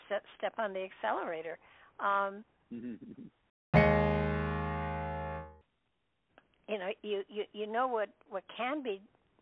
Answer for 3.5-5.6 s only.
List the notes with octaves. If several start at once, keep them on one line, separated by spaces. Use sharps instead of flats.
D#2 G#3 D#5 C#7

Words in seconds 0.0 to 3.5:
step step on the accelerator. Um,